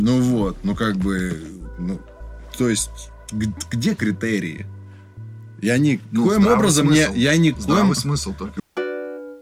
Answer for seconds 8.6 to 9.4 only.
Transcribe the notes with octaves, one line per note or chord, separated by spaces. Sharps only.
D4 F#4 B4 D5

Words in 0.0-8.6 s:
ну вот, ну как бы, ну, то есть, где критерии? Я никоим Ну, здравый образом не, смысл. я никоим, Здравый смысл только.